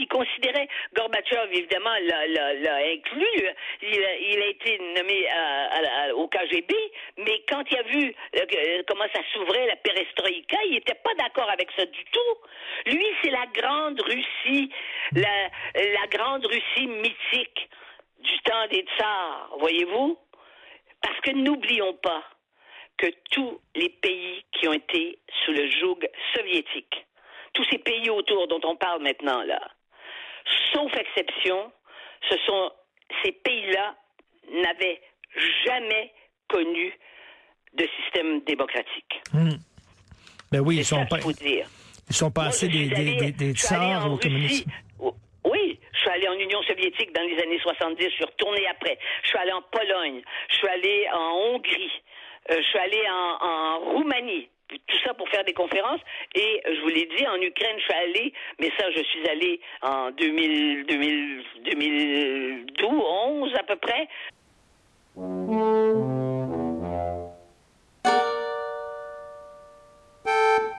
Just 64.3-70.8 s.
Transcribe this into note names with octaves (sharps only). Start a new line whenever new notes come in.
F#2
A3
C3
E2
F2
A#4 D5 F#5
A4 G5